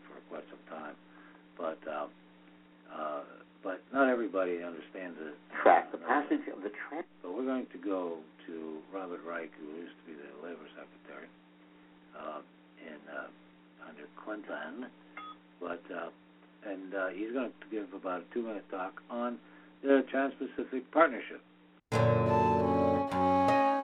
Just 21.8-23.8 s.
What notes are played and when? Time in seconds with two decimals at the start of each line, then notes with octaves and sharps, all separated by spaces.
21.92 F#2 A#2 D3
22.28 A5
22.64 C#4
23.11 F#2 C#4
23.48 D#4 D#5